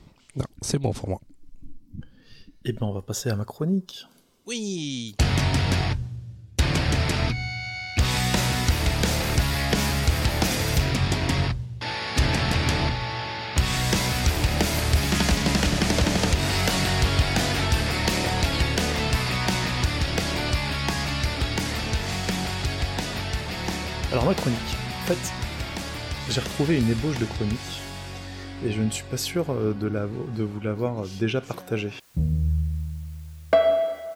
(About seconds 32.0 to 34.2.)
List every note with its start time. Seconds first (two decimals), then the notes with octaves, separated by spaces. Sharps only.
32.17 D#2 D#3
33.53 E5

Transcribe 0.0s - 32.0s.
Non, c'est bon pour moi. Eh ben, on va passer à ma chronique. Oui Alors, ma chronique. En fait, j'ai retrouvé une ébauche de chronique et je ne suis pas sûr euh, de, la, de vous l'avoir déjà partagée.